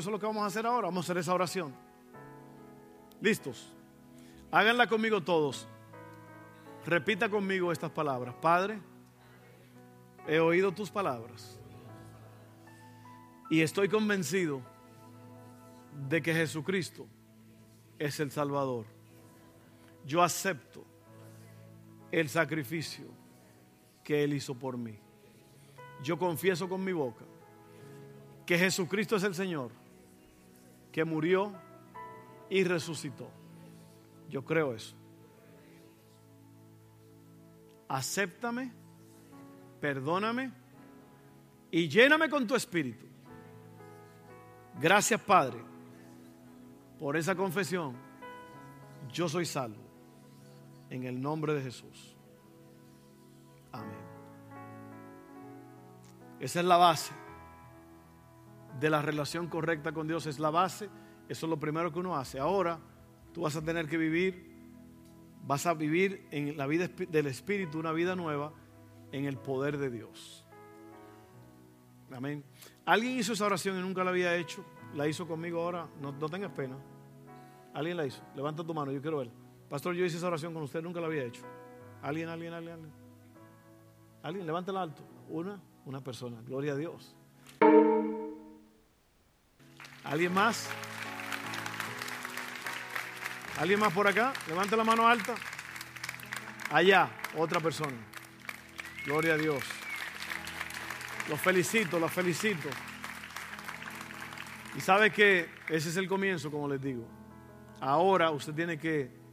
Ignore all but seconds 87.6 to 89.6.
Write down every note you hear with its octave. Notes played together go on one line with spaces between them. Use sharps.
A3 D#4 A4 A#4